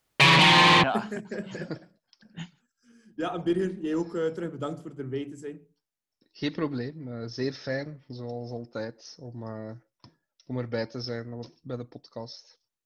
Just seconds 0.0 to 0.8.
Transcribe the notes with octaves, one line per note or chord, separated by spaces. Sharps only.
C#3 E3
D#3 F3